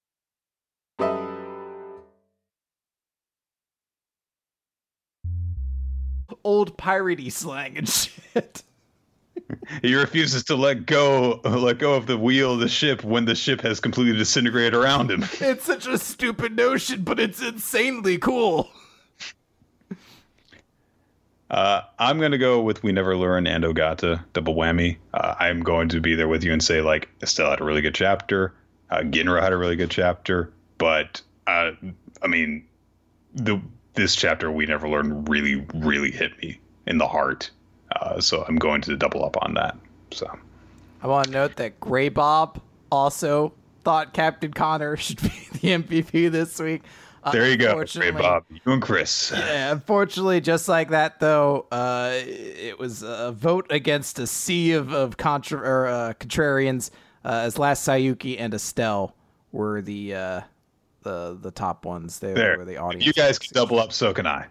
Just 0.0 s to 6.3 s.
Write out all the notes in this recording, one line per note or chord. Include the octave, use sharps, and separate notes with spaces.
F#2 G3 A4 B4 D#5 E5
F2
C2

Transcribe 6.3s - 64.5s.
old piratey slang and shit he refuses to let go let go of the wheel of the ship when the ship has completely disintegrated around him. It's such a stupid notion, but it's insanely cool. Uh, I'm gonna go with We Never Learn and Ogata double whammy. Uh, I'm going to be there with you and say like Estelle had a really good chapter, uh, Ginro had a really good chapter, but uh, I mean, the this chapter We Never Learn really really hit me in the heart. Uh, so I'm going to double up on that. So I want to note that Gray Bob also thought Captain Connor should be the MVP this week. Uh, there you go, Gray Bob. You and Chris. Yeah, unfortunately, just like that though, uh, it was a vote against a sea of of contra- or, uh, contrarians. Uh, as last Saiyuki and Estelle were the uh, the the top ones. They there. were the audience. You guys can double up, so can I.